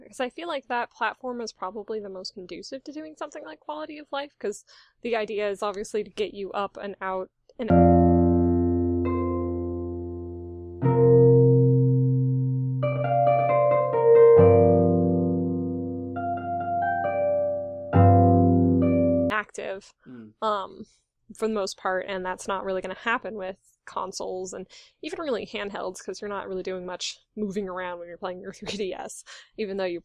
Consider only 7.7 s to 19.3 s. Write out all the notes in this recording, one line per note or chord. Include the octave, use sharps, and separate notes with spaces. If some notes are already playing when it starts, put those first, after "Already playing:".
Already playing: F2 F3 C4 D5 F5
C5
C3 F3 C4 A#4
D5
D5
F5
D5
D5
C5
C5
A#4
C5
G2 F3 C4 D5
F5
F5
F5
G5
D5
G2 F3 C4 F5
D5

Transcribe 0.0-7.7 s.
because I feel like that platform is probably the most conducive to doing something like quality of life. Because the idea is obviously to get you up and out and